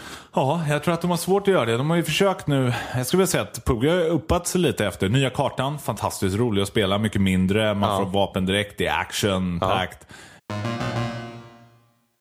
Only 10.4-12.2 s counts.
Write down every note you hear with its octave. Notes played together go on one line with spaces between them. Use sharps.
G#2
A#2
B1 B2
A#2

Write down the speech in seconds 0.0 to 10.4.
Ja, jag tror att de har svårt att göra det. De har ju försökt nu. Jag skulle vilja säga att PUBG har uppat sig lite efter. Nya kartan, fantastiskt rolig att spela. Mycket mindre, man Ja. får vapen direkt, det är action, packed.